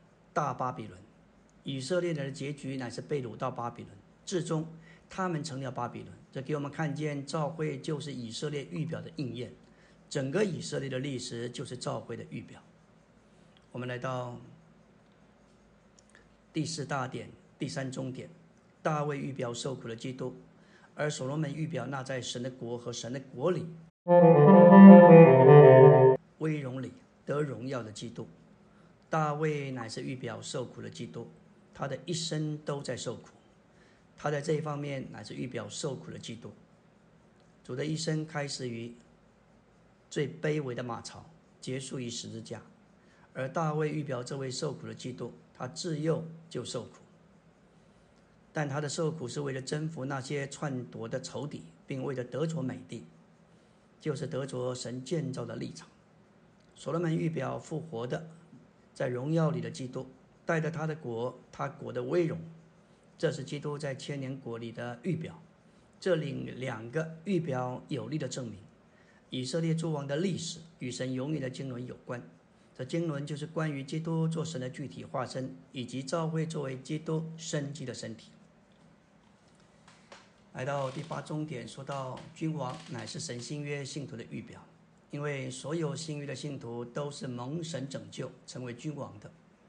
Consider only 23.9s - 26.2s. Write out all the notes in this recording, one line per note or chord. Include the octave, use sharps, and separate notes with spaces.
F3
E3
D3
G3
F3
G3
F3
F3
E3
C3
C3
D3
C3
D3
C3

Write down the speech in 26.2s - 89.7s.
威荣里得荣耀的基督。大卫乃是预表受苦的基督，他的一生都在受苦，他在这一方面乃是预表受苦的基督。主的一生开始于最卑微的马槽，结束于十字架。而大卫预表这位受苦的基督，他自幼就受苦，但他的受苦是为了征服那些篡夺的仇敌，并为了得着美地，就是得着神建造的立场。所罗门预表复活的，在荣耀里的基督，带着他的国，他国的威荣，这是基督在千年国里的预表。这里两个预表有力的证明，以色列诸王的历史与神永远的经纶有关。这经纶就是关于基督做神的具体化身，以及教会作为基督生机的身体。来到第八终点，说到君王乃是神新约信徒的预表，因为所有新约的信徒都是蒙神拯救成为君王的。